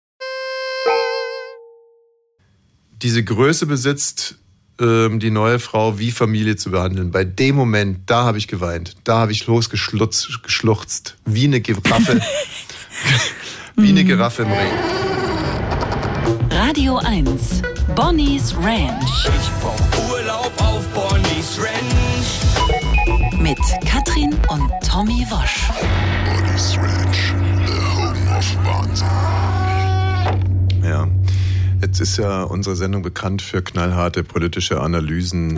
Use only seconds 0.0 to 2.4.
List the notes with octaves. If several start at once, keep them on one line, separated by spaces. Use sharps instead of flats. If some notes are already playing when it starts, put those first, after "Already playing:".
C5
A#4 G5 A5